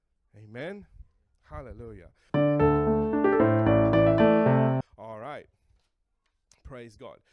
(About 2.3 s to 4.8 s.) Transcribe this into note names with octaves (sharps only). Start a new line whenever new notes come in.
D3 D5
D2 A4
A3
D4
G4
A4
A2 C5
A1 D5
E3 D5
E5
A3 D5
C3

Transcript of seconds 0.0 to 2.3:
Amen. Hallelujah.